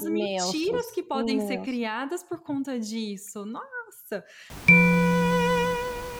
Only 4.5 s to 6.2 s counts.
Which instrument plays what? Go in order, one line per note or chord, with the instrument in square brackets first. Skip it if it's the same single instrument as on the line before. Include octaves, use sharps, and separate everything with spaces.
[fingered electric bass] F3 [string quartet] B4 [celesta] D7